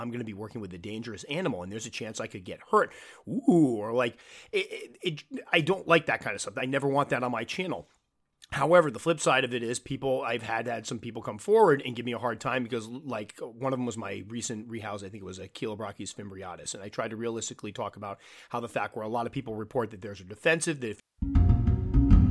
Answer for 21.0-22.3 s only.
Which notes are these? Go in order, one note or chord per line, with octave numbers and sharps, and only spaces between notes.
C#4
A1 F2
A#2
F#2
A#1 C#4
E2 G2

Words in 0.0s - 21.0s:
I'm going to be working with a dangerous animal, and there's a chance I could get hurt. Ooh, or like it, it, it I don't like that kind of stuff. I never want that on my channel. However, the flip side of it is people I've had had some people come forward and give me a hard time because like one of them was my recent rehouse. I think it was a Chilobrachys fimbriatus, and I tried to realistically talk about how the fact where a lot of people report that there's a defensive that if